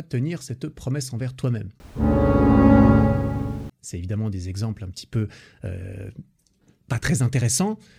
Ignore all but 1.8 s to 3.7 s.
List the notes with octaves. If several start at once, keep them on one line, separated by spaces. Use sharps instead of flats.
G#1 D2 B2 B3 C#4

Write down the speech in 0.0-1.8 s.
tenir cette promesse envers toi-même.